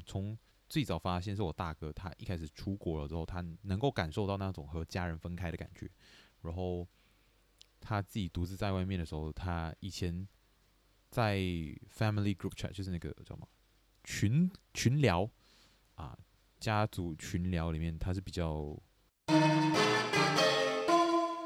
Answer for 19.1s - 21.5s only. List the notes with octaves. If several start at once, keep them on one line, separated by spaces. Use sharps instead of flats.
D3
A#2 G#3
C#3 G4
A3 C4 D#5
E4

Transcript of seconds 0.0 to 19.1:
从最早发现是我大哥，他一开始出国了之后，他能够感受到那种和家人分开的感觉。然后他自己独自在外面的时候，他以前 在 Family Group Chat 就是那个叫什么 群群聊。啊，家族群聊里面他是比较